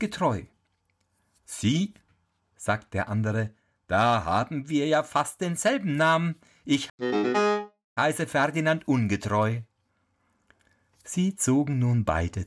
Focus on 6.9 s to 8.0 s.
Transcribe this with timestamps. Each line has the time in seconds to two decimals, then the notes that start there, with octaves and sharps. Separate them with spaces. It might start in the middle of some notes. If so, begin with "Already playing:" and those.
7.01 B2
7.12 G#2
7.23 B2
7.35 G#3